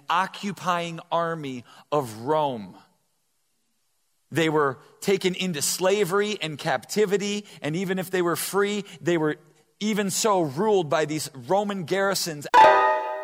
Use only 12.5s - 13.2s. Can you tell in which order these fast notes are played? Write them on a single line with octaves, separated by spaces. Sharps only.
B4 A5 G4 D#5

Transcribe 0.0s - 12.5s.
occupying army of Rome. They were taken into slavery and captivity, and even if they were free, they were even so ruled by these Roman garrisons